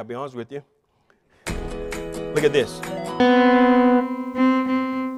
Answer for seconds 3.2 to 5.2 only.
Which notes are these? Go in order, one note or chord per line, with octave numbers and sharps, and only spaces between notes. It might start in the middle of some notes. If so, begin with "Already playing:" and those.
Already playing: B3 C4
C4
C4